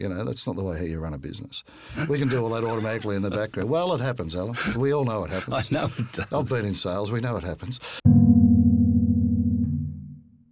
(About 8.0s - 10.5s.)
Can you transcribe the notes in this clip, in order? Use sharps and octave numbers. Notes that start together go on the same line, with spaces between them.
F2 G#2 D3 G3 A#3 B3